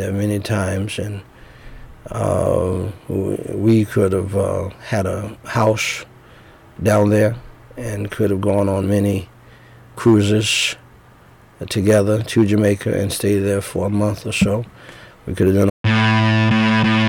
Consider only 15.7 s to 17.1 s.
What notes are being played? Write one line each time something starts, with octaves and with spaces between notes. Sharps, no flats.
A2
A2
A2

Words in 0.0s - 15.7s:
there many times and uh, we could have uh, had a house down there and could have gone on many cruises together to Jamaica and stay there for a month or so. We could have done